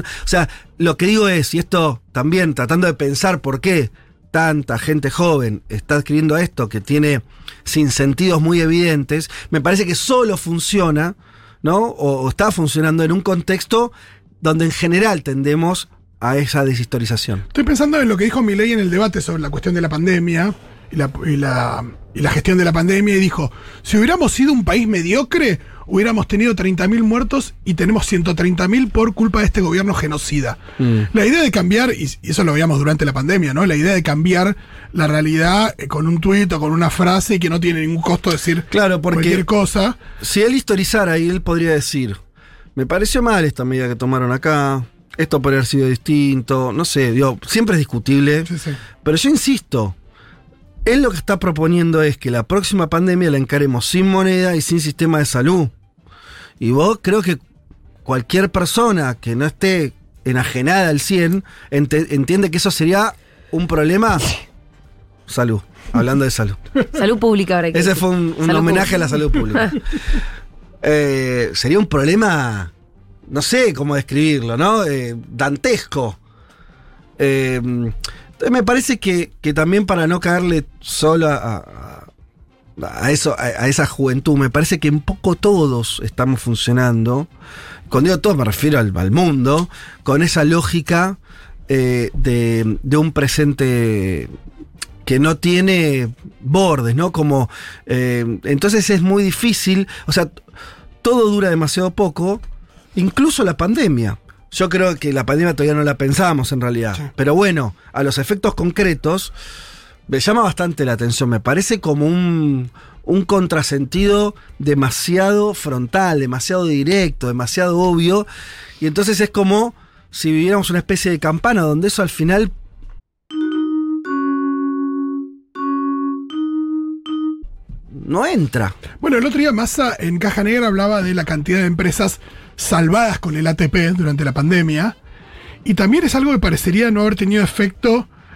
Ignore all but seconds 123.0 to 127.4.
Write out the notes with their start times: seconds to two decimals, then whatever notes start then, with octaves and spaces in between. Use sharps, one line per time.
123.31 D#4
123.41 F#4
123.52 D#4
124.05 C#4 F#4
125.55 C#4 F#4
126.30 D#4
127.06 D#4